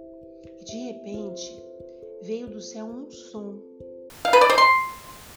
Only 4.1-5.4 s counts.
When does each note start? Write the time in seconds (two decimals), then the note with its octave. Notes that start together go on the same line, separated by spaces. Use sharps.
4.25 F5
4.33 B4
4.41 D5
4.50 C5
4.58 C6